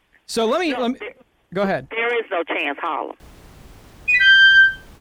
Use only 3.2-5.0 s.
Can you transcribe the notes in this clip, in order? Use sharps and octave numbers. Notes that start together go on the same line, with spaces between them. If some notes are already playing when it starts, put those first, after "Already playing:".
D#7
B6
G6